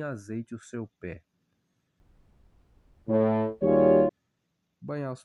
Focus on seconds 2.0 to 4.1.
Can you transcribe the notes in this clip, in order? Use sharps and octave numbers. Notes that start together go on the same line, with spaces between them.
A2
D#2 G3 F4 F#4 G#4 C#5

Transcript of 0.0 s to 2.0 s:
em azeite o seu pé.